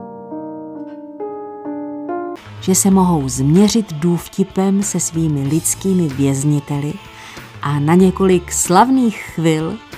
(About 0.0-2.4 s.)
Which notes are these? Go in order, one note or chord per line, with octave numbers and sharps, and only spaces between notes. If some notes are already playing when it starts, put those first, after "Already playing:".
Already playing: G3 A#3
D#4
D4
G#4
D4
F4